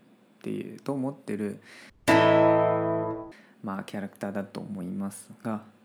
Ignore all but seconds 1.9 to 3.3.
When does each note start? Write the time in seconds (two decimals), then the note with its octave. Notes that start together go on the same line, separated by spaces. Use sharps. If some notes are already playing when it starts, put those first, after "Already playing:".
2.08 A2 E3 E4 D#5 A#5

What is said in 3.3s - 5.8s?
まあ、キャラクターだと思いますが